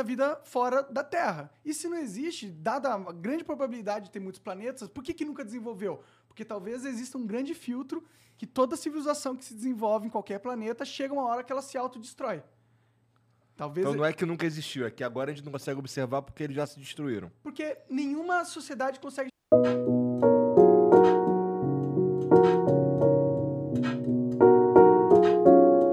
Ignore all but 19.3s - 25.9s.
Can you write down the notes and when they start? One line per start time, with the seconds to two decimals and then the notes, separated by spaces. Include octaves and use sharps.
19.52 B2 B4 D#5
19.87 B2
20.22 B2 A#4 C#5
20.57 F#3 F4 G#4
20.92 F#3 F#4 A#4
21.27 F#3
21.62 C#3
21.97 F#3
22.31 F3 F#4 A#4
22.66 C#3 A#4 C#5
23.01 C#3 A#4 C#5
23.37 C#3
23.72 B2
24.07 B2
24.41 B2 F#4 A#4
24.76 F#3 F#4 A#4
25.11 F#3 F4 G#4
25.45 F#3 C#4 F4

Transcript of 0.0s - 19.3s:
vida fora da Terra. E se não existe, dada a grande probabilidade de ter muitos planetas, por que, que nunca desenvolveu? Porque talvez exista um grande filtro que toda civilização que se desenvolve em qualquer planeta chega uma hora que ela se autodestrói. Talvez Então não é que nunca existiu, é que agora a gente não consegue observar porque eles já se destruíram. Porque nenhuma sociedade consegue